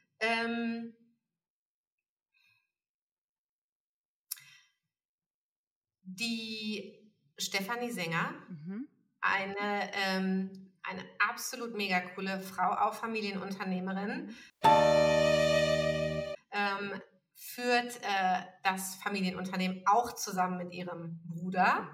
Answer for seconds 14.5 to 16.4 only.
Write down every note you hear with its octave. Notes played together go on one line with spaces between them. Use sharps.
D#2 D5 D#5 A5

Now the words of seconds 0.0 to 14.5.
Ähm, die Stefanie Sänger, mhm. eine, ähm, eine absolut mega coole Frau, auch Familienunternehmerin,